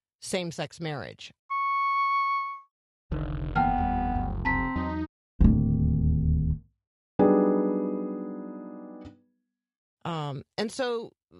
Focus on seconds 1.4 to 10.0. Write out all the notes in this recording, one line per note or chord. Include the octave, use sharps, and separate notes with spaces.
C#6
F1 C2 D3 D#3
G1 E3 A#3 B3 G5 A5 F6
D#2 F#3 G3
C#2 F#2
F1 C4 A5 A#5 B6
E2 F#3 D#4
D1 D#2
F#3 G3 B3 D4 D#4 G#4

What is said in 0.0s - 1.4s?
same sex marriage.